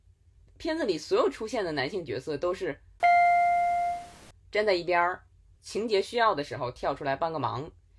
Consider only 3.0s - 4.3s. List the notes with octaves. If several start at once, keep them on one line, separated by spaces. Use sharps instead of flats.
F5 C7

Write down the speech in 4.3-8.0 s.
站在一边儿，情节需要的时候跳出来帮个忙，